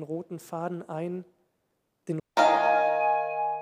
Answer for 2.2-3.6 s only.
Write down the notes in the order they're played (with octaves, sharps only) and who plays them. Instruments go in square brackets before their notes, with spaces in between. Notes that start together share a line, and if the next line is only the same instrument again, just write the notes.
[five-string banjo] D#3 D#5 F5 [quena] G#5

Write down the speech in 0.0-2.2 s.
roten Faden ein, den